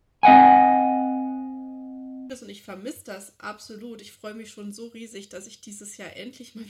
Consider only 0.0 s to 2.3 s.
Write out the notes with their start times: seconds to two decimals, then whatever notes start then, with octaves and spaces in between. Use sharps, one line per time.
0.23 C4 D#5 F#5 G#5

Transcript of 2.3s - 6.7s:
ist und ich vermisse das absolut. Ich freue mich schon so riesig, dass ich dieses Jahr endlich mal